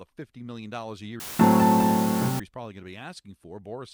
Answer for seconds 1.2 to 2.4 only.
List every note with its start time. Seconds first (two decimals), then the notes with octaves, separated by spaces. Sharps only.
1.39 A2 F#3 A3 C4 A5
1.60 A5
1.80 A5
2.21 C3 G3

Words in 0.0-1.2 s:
fifty million dollars a year